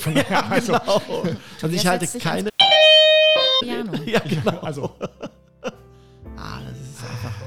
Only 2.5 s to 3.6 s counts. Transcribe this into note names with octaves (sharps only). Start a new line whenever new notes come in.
G5
D#5
C5